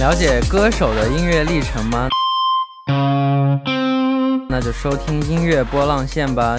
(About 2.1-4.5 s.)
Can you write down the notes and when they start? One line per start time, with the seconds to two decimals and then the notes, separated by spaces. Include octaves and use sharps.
2.12 C6
2.89 C#3
3.67 C4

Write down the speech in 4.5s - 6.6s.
那就收听音乐波浪线吧。